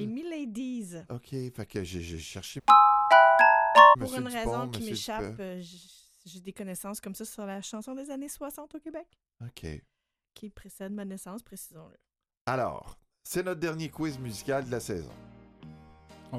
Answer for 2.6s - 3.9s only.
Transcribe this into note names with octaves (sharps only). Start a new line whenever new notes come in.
G#5 C6 D#6 E6
E5 G5 B5 F#6
A5 A#5 G#6
D5 A#5 C6 C#6 A6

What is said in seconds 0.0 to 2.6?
Les Miladies. OK, fait que j'ai cherché